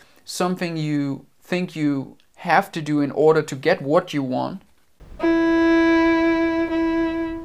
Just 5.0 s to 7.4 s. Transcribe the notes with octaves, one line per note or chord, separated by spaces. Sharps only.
E4
E4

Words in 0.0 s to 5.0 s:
something you think you have to do in order to get what you want,